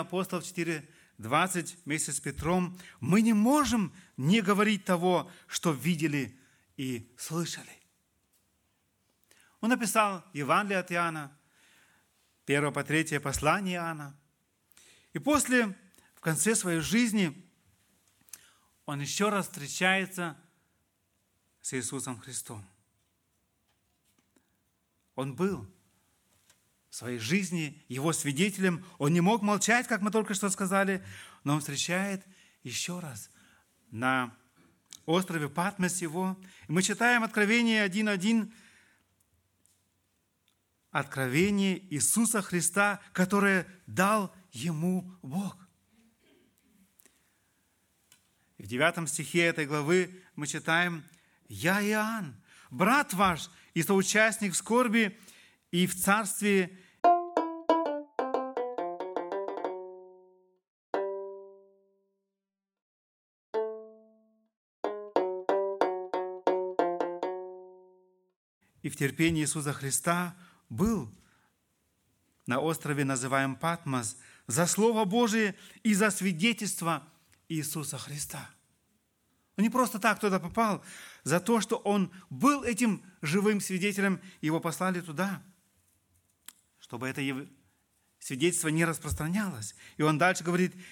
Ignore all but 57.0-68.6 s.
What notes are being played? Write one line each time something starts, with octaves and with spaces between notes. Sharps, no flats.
F4
E4
E4
D4
C4
C4
B3
F3
F#3
F3
G3
G3
F3
F#3
G3
A3
G#3
F#3
G3
F#3
F#3
F#3
F3
F3
F#3